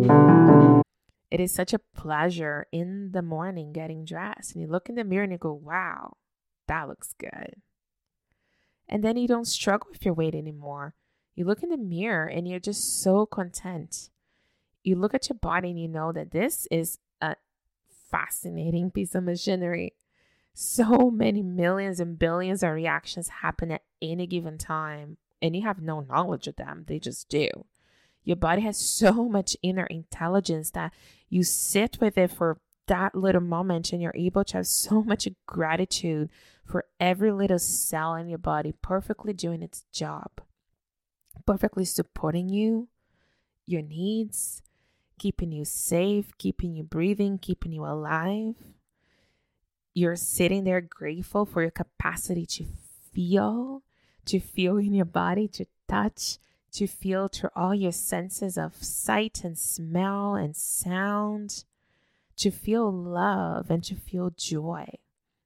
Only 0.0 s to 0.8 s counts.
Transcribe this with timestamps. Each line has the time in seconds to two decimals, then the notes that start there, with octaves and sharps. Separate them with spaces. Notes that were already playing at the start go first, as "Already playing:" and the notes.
Already playing: B2 G3 B3 F#4
0.09 D3
0.28 E3
0.48 B2 D3 G3 C#4 E4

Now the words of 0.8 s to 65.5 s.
It is such a pleasure in the morning getting dressed and you look in the mirror and you go, wow, that looks good. And then you don't struggle with your weight anymore. You look in the mirror and you're just so content. You look at your body and you know that this is fascinating piece of machinery. So many millions and billions of reactions happen at any given time, and you have no knowledge of them. They just do. Your body has so much inner intelligence that you sit with it for that little moment and you're able to have so much gratitude for every little cell in your body perfectly doing its job perfectly supporting you, your needs, keeping you safe, keeping you breathing, keeping you alive. You're sitting there grateful for your capacity to feel, to feel in your body, to touch, to feel through all your senses of sight and smell and sound, to feel love and to feel joy,